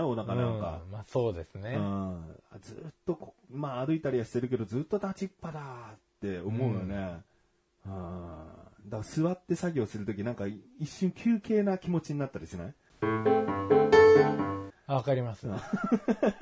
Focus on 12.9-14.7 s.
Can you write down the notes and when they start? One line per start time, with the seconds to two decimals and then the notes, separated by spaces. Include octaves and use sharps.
13.02 A2
13.25 A3 C4
13.48 G2
13.70 D3 A3 C4
13.92 G2 A4
14.15 D3 A3 C4
14.39 G2